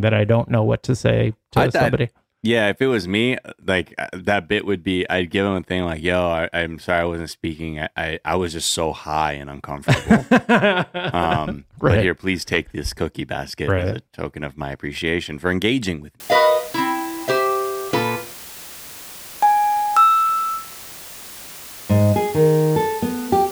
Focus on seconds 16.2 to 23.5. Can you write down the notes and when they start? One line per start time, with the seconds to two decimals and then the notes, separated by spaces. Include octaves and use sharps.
16.30 F#4 A#4 B4 D#5 F5
16.74 C4 E4
17.28 G4 C5 E5
17.93 A#2 F4 A4 B4
19.42 G#5
19.97 E6
21.89 G#2
22.16 G#4
22.34 D#3
22.76 A4
23.02 B3
23.32 G4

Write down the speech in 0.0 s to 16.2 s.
that I don't know what to say to I thought- somebody. Yeah, if it was me, like uh, that bit would be, I'd give him a thing like, "Yo, I, I'm sorry I wasn't speaking. I, I, I was just so high and uncomfortable. um, But Right. here, please take this cookie basket as a token of my appreciation for engaging with